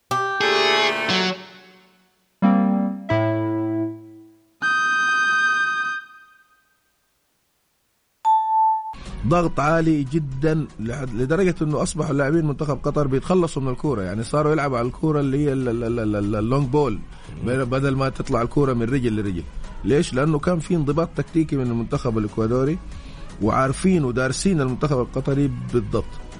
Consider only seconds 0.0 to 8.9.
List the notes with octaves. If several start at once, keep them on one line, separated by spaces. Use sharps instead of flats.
G4
D2 A#2 A3 G#4
F#3
G3 A#3 C4
A2 E4 E5
D#6 G6
A5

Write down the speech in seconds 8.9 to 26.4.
ضغط عالي جدا لدرجة إنه أصبحوا اللاعبين منتخب قطر بيتخلصوا من الكورة. يعني صاروا يلعبوا على الكورة اللي هي ال- ال- ال- ال- اللونج بول بدل ما تطلع الكورة من رجل لرجل. ليش؟ لأنه كان في انضباط تكتيكي من المنتخب الإكوادوري وعارفين ودارسين المنتخب القطري بالضبط.